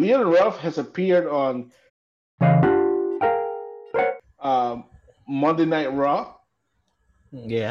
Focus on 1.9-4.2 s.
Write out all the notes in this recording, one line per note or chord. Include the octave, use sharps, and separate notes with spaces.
C#3 E3 C#5 D#5 F5
D4 F4 G4 F#5
G#4 A#4 F5 G5
A#4 C5 C#5 F#5